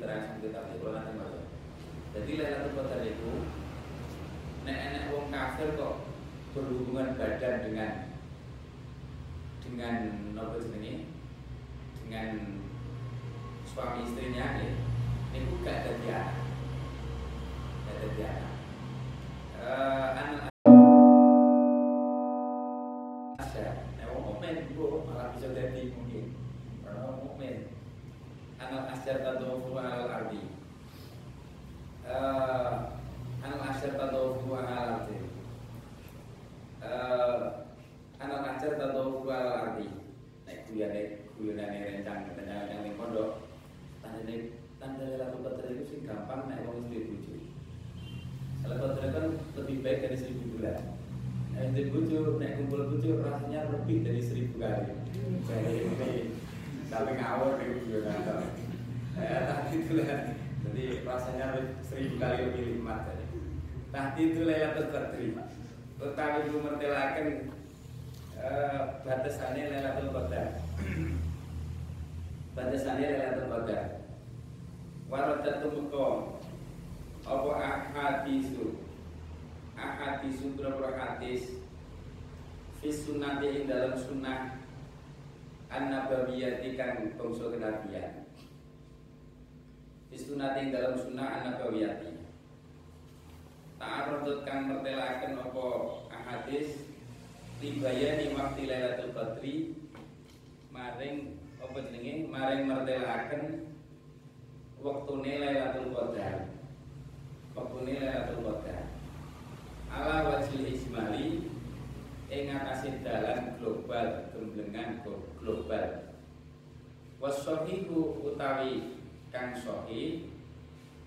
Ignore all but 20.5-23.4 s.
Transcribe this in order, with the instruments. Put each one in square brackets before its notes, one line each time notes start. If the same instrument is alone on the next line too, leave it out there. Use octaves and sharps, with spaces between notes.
[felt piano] B3 D4